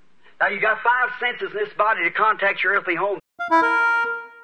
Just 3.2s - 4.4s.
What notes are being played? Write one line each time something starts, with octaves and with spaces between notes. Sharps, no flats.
F5
E4
A#4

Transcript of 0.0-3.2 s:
Now you got five senses in this body to contact your earthly home.